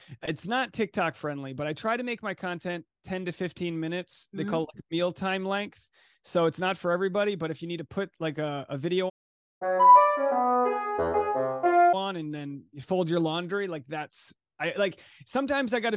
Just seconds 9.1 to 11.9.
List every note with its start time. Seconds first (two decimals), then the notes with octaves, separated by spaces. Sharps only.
9.62 F#3
9.80 B5
9.96 D5
10.17 C#4
10.32 B3
10.66 G#4
10.98 E2
11.14 G#4
11.35 C3
11.64 F4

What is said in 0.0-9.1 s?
it's not TikTok friendly, but I try to make my content ten to fifteen minutes. They mm-hmm. call it like mealtime length. So it's not for everybody, but if you need to put like a, a video